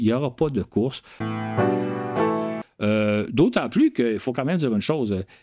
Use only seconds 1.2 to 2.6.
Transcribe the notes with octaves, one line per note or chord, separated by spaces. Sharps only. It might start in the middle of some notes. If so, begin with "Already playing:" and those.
Already playing: A2 E3 B3
B2 G3 D4 F#4
E3 A3 E4 A4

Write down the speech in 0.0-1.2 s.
Il n'y aura pas de course.